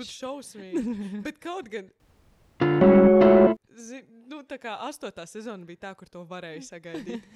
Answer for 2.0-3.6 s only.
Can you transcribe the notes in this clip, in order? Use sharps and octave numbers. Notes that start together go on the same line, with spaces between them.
D3 F4
G3 G#3 C#4 E4 F#4 C#5
A3 E4 F4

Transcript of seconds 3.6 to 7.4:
zi- Nu, tā kā astotā sezona bija tā, kur to varēja sagaidīt.